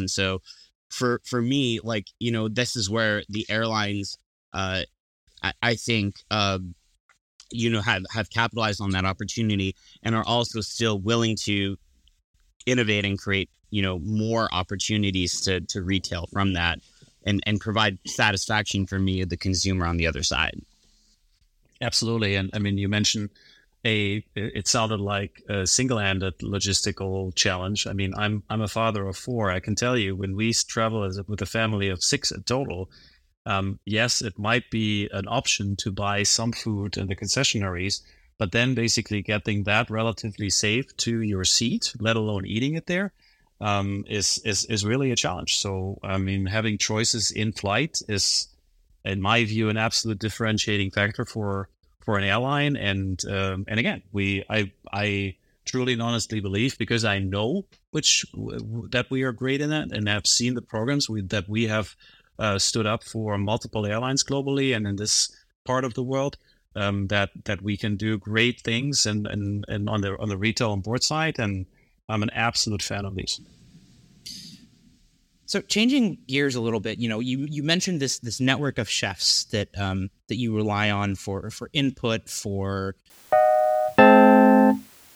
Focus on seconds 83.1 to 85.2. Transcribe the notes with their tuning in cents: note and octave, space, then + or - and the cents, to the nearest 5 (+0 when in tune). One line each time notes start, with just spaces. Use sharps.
D#5 -10 F#5 +0
G#3 +35 C4 +0 A5 +0